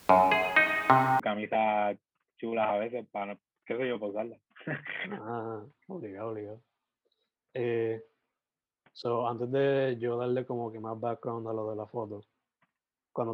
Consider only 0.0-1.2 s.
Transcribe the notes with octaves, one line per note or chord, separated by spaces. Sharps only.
F#2
G#4
D#4
C3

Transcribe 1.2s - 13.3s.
camisas chulas a veces para, qué sé yo, para usarlas. Ah, obligado, obligado. Eh, so, antes de yo darle como que más background a lo de la foto, cuando